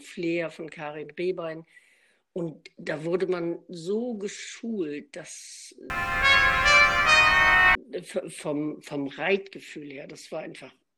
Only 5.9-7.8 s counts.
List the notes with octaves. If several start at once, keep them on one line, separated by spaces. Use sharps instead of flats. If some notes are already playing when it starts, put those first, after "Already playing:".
Already playing: G3 C4 F4
C#5
D5
A3 C4 D#4 F#4 D#5